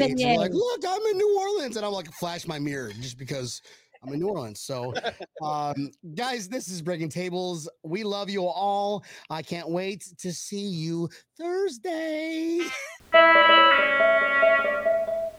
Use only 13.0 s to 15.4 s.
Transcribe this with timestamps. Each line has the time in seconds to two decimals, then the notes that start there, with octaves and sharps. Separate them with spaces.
13.14 E4 E5
13.35 D5
13.43 E4
13.49 D5
13.57 C#5
13.71 C#4
13.78 D5
14.00 E5
14.21 D5
14.42 E5
14.59 E5
14.64 D5
14.85 E5
15.07 E5